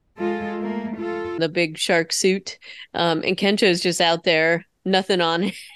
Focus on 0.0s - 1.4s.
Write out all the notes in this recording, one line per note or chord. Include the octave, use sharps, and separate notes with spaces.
G#3 F4 A4
A3 A#3
F4 A4